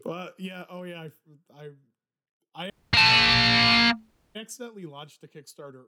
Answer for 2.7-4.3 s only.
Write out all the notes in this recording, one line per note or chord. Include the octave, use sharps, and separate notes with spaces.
A#3 A5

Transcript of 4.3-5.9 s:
accidentally launched the Kickstarter